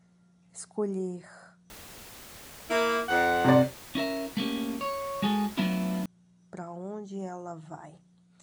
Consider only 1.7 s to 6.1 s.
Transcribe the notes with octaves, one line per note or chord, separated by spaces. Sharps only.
A#3 E4
F2 F#5
C3 D5
C#4 E4 A#4 E5
A3 A#3 C#4 G4
C#5
G#3 F#4 G#4 A4
F#3 A3 B3 D4 E4 F4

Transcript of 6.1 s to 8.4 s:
para onde ela vai.